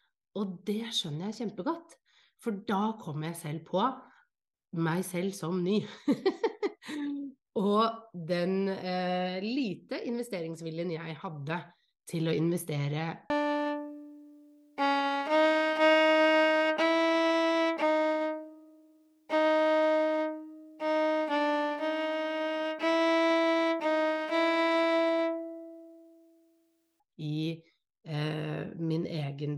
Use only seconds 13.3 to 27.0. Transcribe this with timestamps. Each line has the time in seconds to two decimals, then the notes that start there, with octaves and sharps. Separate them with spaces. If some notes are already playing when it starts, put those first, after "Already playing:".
Already playing: D4
14.79 C#4
15.29 D#4
15.79 D#4
16.79 E4
17.79 D#4
19.31 D#4
20.81 D#4
21.30 D4
21.81 D#4
22.81 E4
23.82 D#4
24.31 E4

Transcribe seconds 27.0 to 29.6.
i eh, min egen